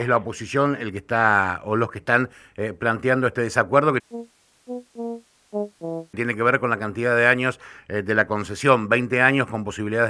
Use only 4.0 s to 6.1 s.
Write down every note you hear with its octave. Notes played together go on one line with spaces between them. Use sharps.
A#3
B3
A#3
G#3
E3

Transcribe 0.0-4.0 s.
es la oposición el que está, o los que están eh, planteando este desacuerdo que